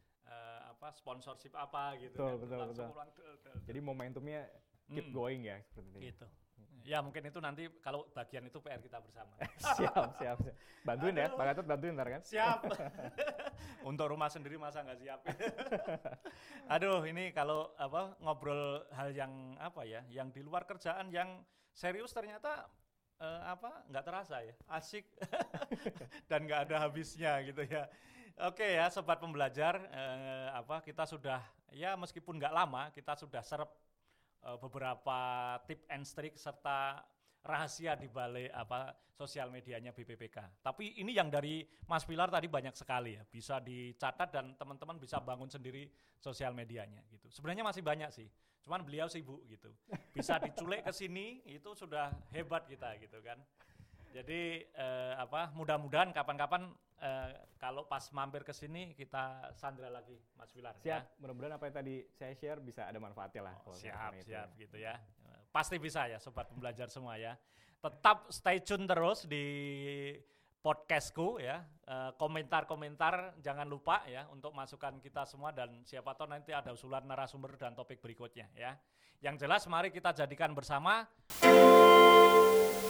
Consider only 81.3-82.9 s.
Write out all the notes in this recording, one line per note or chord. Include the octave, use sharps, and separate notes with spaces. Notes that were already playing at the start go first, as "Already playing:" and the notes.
G2 C4 D4 F4 A4